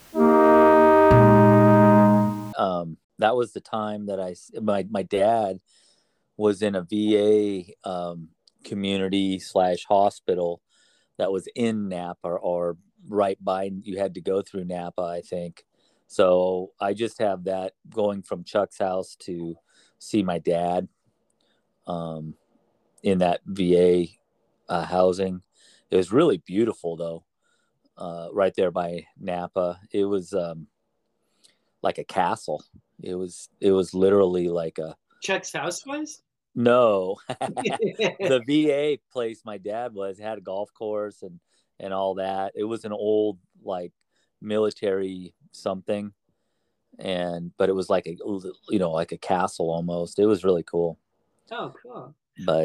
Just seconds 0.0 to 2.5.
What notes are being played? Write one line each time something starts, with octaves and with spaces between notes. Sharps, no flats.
A#3 D#4 G4
A#2 G#3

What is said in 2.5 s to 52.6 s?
um, that was the time that I my my dad was in a VA um, community slash hospital that was in Napa or, or right by. You had to go through Napa, I think. So I just have that going from Chuck's house to see my dad um, in that VA uh, housing. It was really beautiful though, uh, right there by Napa. It was um, like a castle. It was it was literally like a Chuck's house was. no. the VA place my dad was had a golf course and and all that. It was an old like military something, and but it was like a you know like a castle almost. It was really cool. oh, cool. But